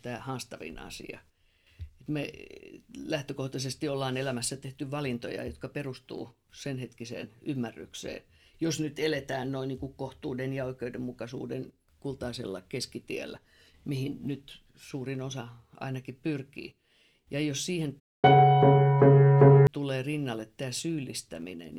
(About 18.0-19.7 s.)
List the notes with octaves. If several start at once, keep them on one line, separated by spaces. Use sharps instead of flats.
C#3 F#5
C#3
C#3
C#3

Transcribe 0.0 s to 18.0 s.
tämä haastavin asia. Me lähtökohtaisesti ollaan elämässä tehty valintoja, jotka perustuu sen hetkiseen ymmärrykseen. Jos nyt eletään noin niin kuin kohtuuden ja oikeudenmukaisuuden kultaisella keskitiellä, mihin nyt suurin osa ainakin pyrkii. Ja jos siihen